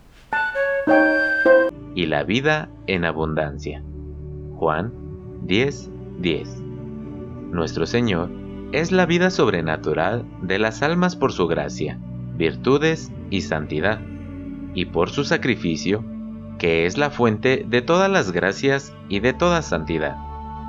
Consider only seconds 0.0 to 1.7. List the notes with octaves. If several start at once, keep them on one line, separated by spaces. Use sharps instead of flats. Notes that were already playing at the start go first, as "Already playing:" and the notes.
A5 F#6
C#5
D#4 C#5 G5 G6
E4 C5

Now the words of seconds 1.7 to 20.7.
y la vida en abundancia. Juan 10:10 10. Nuestro Señor es la vida sobrenatural de las almas por su gracia, virtudes y santidad, y por su sacrificio que es la fuente de todas las gracias y de toda santidad.